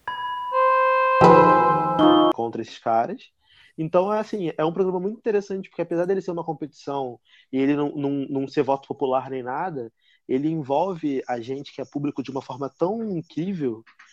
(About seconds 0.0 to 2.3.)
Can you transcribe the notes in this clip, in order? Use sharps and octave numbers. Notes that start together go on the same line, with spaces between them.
B5 G#6
C5
D#3 F3 G4 B4 G#5 E6
D#4 F4 C#6 G7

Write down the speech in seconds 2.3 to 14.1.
contra esses caras. Então, é assim, é um programa muito interessante, porque apesar dele ser uma competição e ele não, não, não ser voto popular nem nada, ele envolve a gente que é público de uma forma tão incrível